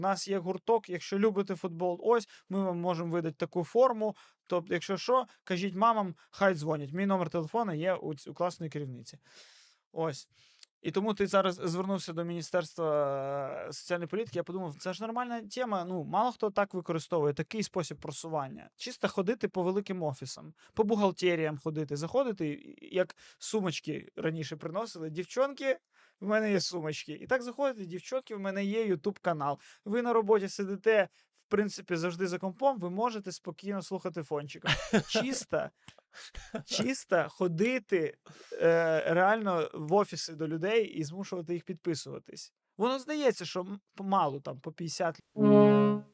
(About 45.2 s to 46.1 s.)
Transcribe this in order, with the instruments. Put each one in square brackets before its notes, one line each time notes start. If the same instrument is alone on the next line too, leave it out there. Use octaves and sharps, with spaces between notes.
[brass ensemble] C#3 G#3